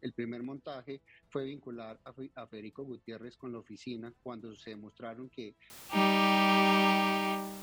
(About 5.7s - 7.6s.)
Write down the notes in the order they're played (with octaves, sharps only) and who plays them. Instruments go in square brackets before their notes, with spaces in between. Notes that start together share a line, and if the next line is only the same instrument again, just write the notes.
[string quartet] G3 D#4 G4